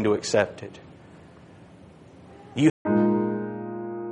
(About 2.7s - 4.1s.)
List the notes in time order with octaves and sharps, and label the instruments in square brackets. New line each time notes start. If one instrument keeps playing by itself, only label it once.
[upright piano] A#2 G#3 D#4